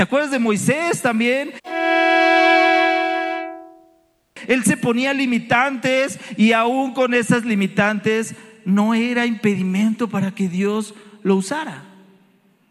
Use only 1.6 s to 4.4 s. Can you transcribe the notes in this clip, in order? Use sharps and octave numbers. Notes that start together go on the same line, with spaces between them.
E4 F#4